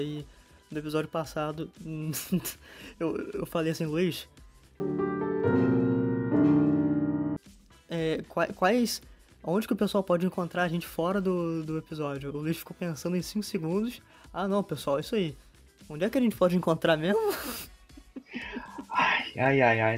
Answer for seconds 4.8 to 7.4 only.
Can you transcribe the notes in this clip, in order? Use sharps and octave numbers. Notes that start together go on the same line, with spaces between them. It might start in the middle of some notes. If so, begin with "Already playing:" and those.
Already playing: D2 D3 F#3 G4
G4
A4
C2 A#2 F#3 C4 A#4
F#2 D#3 A3 D4